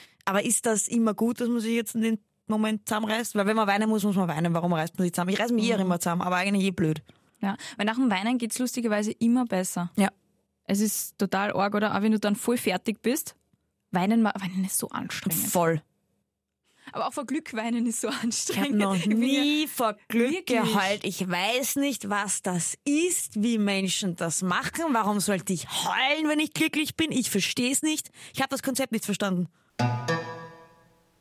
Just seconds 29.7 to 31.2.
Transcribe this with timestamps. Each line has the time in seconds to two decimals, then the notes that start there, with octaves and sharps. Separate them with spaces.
29.79 B2
30.08 E3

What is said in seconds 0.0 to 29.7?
Aber ist das immer gut, dass man sich jetzt in dem Moment zusammenreißt? Weil wenn man weinen muss, muss man weinen. Warum reißt man sich zusammen? Ich reiß mich eh immer zusammen, aber eigentlich eh blöd. Ja, weil nach dem Weinen geht's lustigerweise immer besser. Ja. Es ist total arg, oder? Auch wenn du dann voll fertig bist. Weinen, weinen ist so anstrengend. Voll. Aber auch vor Glück weinen ist so Ich habe anstrengend. noch bin ja- nie vor Glück Wirklich? geheult. Ich weiß nicht, was das ist, wie Menschen das machen. Warum sollte ich heulen, wenn ich glücklich bin? Ich verstehe es nicht. Ich habe das Konzept nicht verstanden.